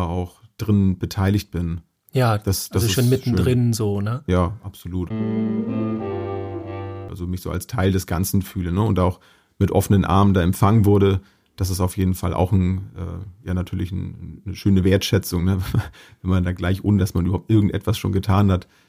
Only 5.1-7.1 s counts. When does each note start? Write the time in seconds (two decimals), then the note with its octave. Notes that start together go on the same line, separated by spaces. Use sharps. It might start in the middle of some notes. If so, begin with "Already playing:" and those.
Already playing: A2
5.19 G3
5.36 A3
5.46 G3
5.56 A#3
5.67 A2 C4
5.78 E4
5.90 E4
6.00 G2 G4
6.10 F4
6.22 G4
6.32 F4
6.44 F4
6.54 E4
6.64 G2 F4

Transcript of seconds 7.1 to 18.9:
Also mich so als Teil des Ganzen fühle, ne? Und auch mit offenen Armen da empfangen wurde. Das ist auf jeden Fall auch ein, äh, ja, natürlich ein, eine schöne Wertschätzung, ne? Wenn man da gleich, ohne dass man überhaupt irgendetwas schon getan hat,